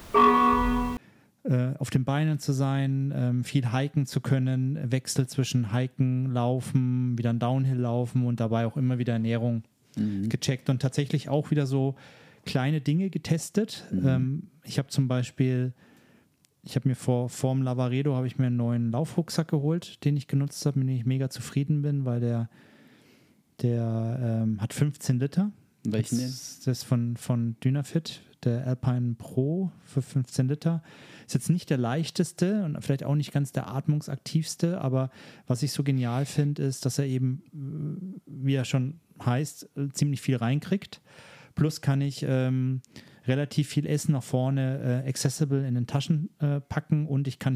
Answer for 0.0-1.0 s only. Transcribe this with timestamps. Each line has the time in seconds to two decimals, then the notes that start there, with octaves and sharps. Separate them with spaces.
0.14 B3 G#4 A#5 C#6
0.53 F1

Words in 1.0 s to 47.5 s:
äh, auf den Beinen zu sein, ähm, viel hiken zu können, Wechsel zwischen Hiken, Laufen, wieder ein Downhill laufen und dabei auch immer wieder Ernährung mhm. gecheckt und tatsächlich auch wieder so kleine Dinge getestet. Mhm. Ähm, ich habe zum Beispiel ich habe mir vor vorm Lavaredo habe ich mir einen neuen Laufrucksack geholt, den ich genutzt habe, mit dem ich mega zufrieden bin, weil der der ähm, hat 15 Liter Welchen denn? Das, ist von, von Dynafit, der Alpine Pro für 15 Liter. Ist jetzt nicht der leichteste und vielleicht auch nicht ganz der atmungsaktivste, aber was ich so genial finde, ist, dass er eben, wie er schon heißt, ziemlich viel reinkriegt. Plus kann ich ähm, relativ viel Essen nach vorne äh, accessible in den Taschen äh, packen und ich kann